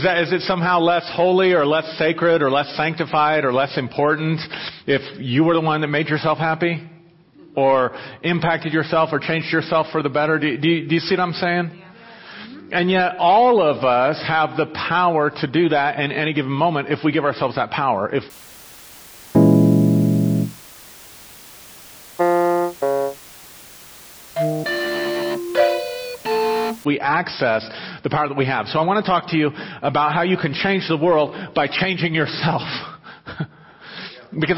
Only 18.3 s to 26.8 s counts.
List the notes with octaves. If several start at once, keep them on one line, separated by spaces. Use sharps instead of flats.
A#2 E3 G#3 C#4 E4
F3
C#3
D#3 E5
D2 F4 D5
B4 C5 D5 F5
A#3 A4 A5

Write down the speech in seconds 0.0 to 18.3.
that, is it somehow less holy or less sacred or less sanctified or less important if you were the one that made yourself happy? Or impacted yourself or changed yourself for the better? Do, do, do you see what I'm saying? And yet all of us have the power to do that in any given moment if we give ourselves that power, if